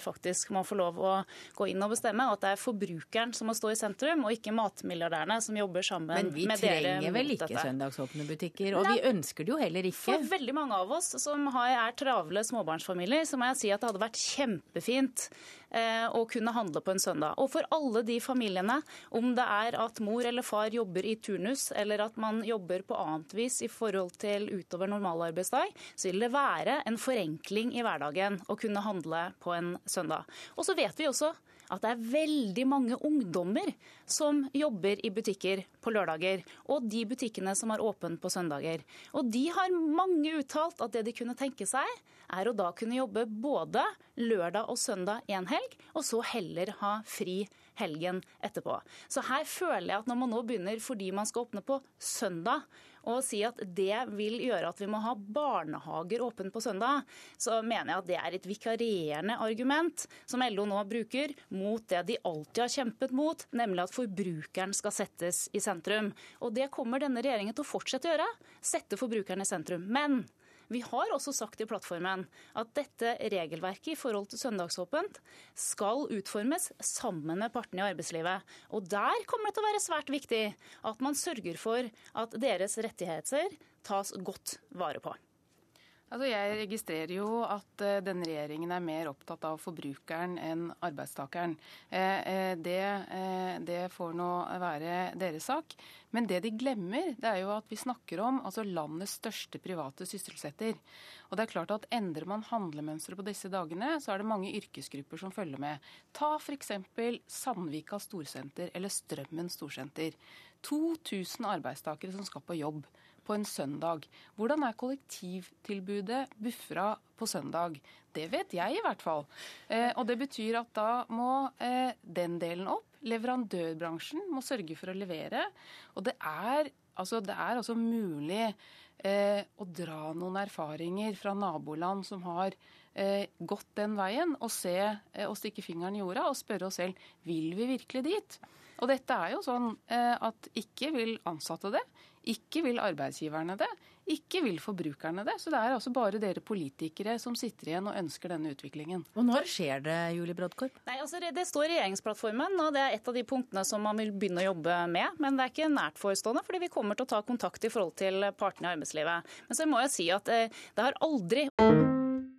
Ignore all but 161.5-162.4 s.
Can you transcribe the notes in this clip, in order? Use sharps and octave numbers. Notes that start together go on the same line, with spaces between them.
A3
D#3
C4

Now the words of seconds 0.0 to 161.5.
faktisk må få lov å gå inn og bestemme, og at det er forbrukeren som må stå i sentrum, og ikke matmilliardærene som jobber sammen med dere. Men vi trenger vel ikke dette. søndagsåpne butikker, og Nei, vi ønsker det jo heller ikke. For veldig mange av oss som er travle småbarnsfamilier, så må jeg si at det hadde vært kjempefint å kunne handle på en søndag. Og for alle de familiene, om det er at mor eller far jobber i turnus, eller at man jobber på annet vis i forhold til utover normalarbeidsdag, så vil det være en forenkling i hverdagen å kunne handle på en søndag. Og så vet vi også at det er veldig mange ungdommer som jobber i butikker på lørdager, og de butikkene som har åpent på søndager. Og de har mange uttalt at det de kunne tenke seg, er å da kunne jobbe både lørdag og søndag en helg, og så heller ha fri helgen etterpå. Så her føler jeg at når man nå begynner fordi man skal åpne på søndag, og si at det vil gjøre at vi må ha barnehager åpne på søndag, så mener jeg at det er et vikarierende argument som LO nå bruker mot det de alltid har kjempet mot, nemlig at forbrukeren skal settes i sentrum. Og det kommer denne regjeringen til å fortsette å gjøre. Sette forbrukeren i sentrum. Men vi har også sagt i plattformen at dette regelverket i forhold til søndagsåpent skal utformes sammen med partene i arbeidslivet. Og der kommer det til å være svært viktig at man sørger for at deres rettigheter tas godt vare på. Altså jeg registrerer jo at uh, denne regjeringen er mer opptatt av forbrukeren enn arbeidstakeren. Uh, uh, det, det, får nå være deres sak. Men det de glemmer, det er jo at vi snakker om altså landets største private sysselsetter. Og det er klart at Endrer man handlemønsteret på disse dagene, så er det mange yrkesgrupper som følger med. Ta f.eks. Sandvika storsenter eller Strømmen storsenter. 2000 arbeidstakere som skal på jobb på en søndag. Hvordan er kollektivtilbudet buffra på søndag? Det vet jeg i hvert fall. Eh, og det betyr at da må eh, den delen opp. Leverandørbransjen må sørge for å levere. Og det er Altså, det er altså mulig eh, å dra noen erfaringer fra naboland som har eh, gått den veien, og se eh, og stikke fingeren i jorda og spørre oss selv vil vi virkelig dit. Og dette er jo sånn eh, at ikke vil ansatte det, ikke vil arbeidsgiverne det, ikke vil forbrukerne det. Så det er altså bare dere politikere som sitter igjen og ønsker denne utviklingen. Og når skjer det, Julie Brodkorp? Nei, altså Det står i regjeringsplattformen, og det er et av de punktene som man vil begynne å jobbe med. Men det er ikke nært forestående, fordi vi kommer til å ta kontakt i forhold til partene i arbeidslivet. Men så må jeg si at eh, det har aldri